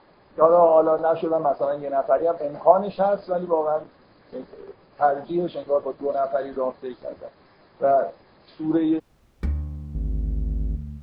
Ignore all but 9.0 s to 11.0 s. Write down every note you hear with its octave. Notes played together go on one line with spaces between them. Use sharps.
D2
G#1